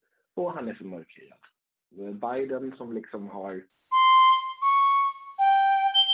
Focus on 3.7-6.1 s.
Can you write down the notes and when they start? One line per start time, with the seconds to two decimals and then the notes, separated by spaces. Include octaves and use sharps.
3.92 C6
4.62 C#6
5.39 G5
5.94 G7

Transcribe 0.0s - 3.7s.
Och han är för mörkhyad. Biden som liksom har